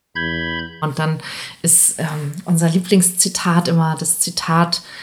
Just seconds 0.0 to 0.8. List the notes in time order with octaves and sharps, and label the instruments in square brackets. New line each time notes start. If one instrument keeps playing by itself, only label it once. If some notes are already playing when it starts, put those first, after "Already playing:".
[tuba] E2 [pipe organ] B5 G6 G#6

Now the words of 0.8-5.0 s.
Und dann ist ähm, unser Lieblingszitat immer das Zitat